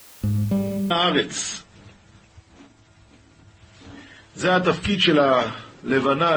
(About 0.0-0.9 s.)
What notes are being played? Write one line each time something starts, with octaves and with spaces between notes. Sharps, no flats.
G#2
G3